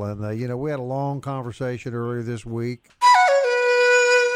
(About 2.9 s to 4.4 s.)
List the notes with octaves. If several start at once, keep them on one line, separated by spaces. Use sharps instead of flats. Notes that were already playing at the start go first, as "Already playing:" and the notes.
B5
F#5
C#5
C#5
B4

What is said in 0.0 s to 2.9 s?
And, uh, you know, we had a long conversation earlier this week.